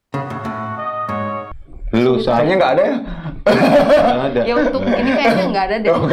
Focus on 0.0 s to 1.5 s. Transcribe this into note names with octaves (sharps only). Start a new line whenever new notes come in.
C#3 F#4
A2
A2
D#5
G#2 C#5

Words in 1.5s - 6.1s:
Lu saya Kayaknya nggak ada ya. nggak ada. Ya untuk ini kayaknya nggak ada deh.